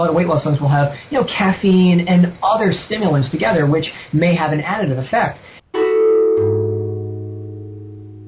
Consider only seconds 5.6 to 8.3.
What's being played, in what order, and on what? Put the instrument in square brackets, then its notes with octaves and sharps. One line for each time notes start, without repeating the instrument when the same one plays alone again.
[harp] E4 F#4 G4 A4 B5
G#2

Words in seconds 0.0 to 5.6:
A lot of weight loss supplements will have you know caffeine and other stimulants together, which may have an additive effect.